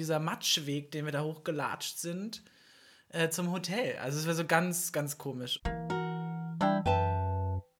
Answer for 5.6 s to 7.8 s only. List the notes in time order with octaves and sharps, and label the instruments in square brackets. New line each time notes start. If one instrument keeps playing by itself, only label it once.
[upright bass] E3 [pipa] A#3
[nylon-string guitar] F#4 [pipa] A#4
[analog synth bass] G3 [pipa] D4 E4 G5
[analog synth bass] F#2 [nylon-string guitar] B4 E5 A5 [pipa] G5